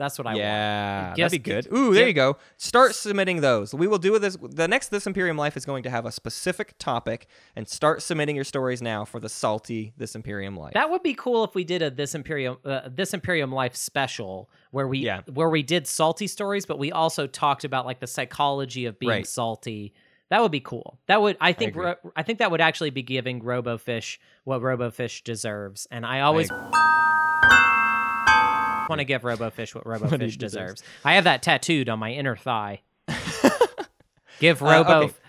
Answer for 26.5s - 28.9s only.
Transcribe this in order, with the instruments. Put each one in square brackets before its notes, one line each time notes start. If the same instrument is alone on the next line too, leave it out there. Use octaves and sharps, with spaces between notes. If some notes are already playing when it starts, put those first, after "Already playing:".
Already playing: [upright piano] F#6
[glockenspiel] A#5 D#6 G6
[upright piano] G6
[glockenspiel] C#6 E6 G#6 C7 E7 [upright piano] F#6
[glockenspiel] A5 C6 D#6 G#6 C#7 [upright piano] G6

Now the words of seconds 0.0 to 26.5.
That's what I want. yeah, that'd be good. Ooh, there yeah. you go. Start submitting those. We will do this. The next This Imperium Life is going to have a specific topic, and start submitting your stories now for the salty This Imperium Life. That would be cool if we did a this Imperium uh, this Imperium life special where we Yeah. where we did salty stories, but we also talked about like the psychology of being Right. salty. That would be cool. That would I think agree. ro- I think that would actually be giving RoboFish what RoboFish deserves, and I always